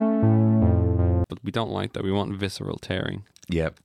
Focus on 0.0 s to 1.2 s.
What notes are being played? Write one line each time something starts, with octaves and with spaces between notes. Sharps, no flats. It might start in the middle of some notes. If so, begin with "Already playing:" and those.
Already playing: A3 C#4
A2
F2
F2